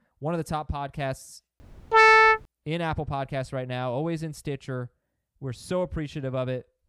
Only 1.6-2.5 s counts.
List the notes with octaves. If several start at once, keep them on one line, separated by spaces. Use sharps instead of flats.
A4